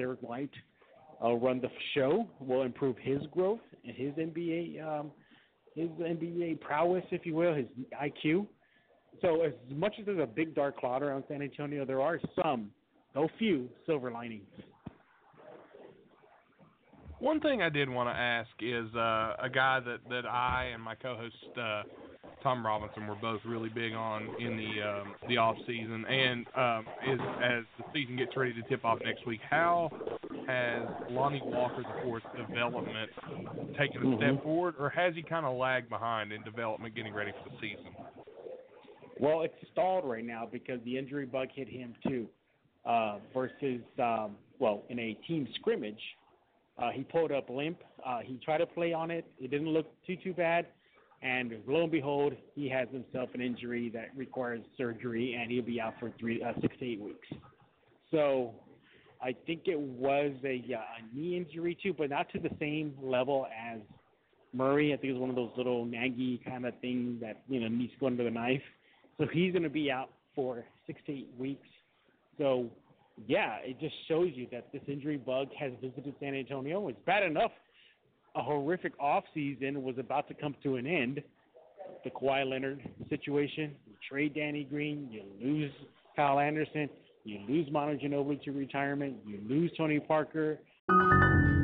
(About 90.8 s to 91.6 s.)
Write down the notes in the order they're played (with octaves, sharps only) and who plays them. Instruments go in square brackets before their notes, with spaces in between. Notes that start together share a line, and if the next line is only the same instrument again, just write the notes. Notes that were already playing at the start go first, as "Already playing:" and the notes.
[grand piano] F#3 D#6 F#6
D#6 F#6
F#1 F#6 A6
F#6 A6
E1